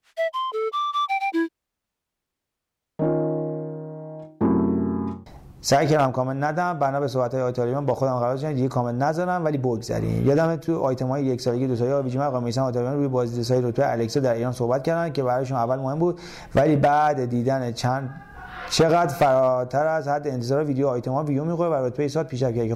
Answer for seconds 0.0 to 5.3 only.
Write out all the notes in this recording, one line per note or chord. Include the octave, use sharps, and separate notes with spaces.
E5
C6
A4
D6
D6
G5
G5
E4
D#3 C#4 F4
F#2 C3 A3 E4